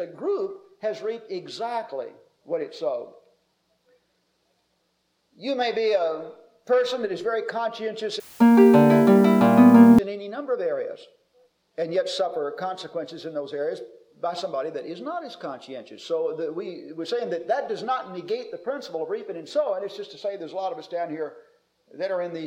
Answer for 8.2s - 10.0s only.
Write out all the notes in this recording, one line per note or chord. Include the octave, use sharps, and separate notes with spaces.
A#3
G4
D3
E4
G3
E4
A#2
B3
A#3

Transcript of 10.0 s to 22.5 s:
in any number of areas and yet suffer consequences in those areas by somebody that is not as conscientious. So the, we, we're saying that that does not negate the principle of reaping and sowing. It's just to say there's a lot of us down here that are in the